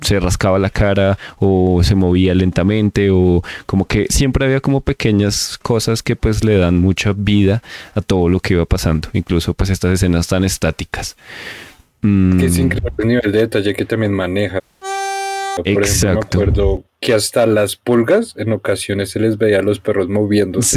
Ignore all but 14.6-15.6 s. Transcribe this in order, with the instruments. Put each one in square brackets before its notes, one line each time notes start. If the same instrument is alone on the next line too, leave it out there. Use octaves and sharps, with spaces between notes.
[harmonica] G4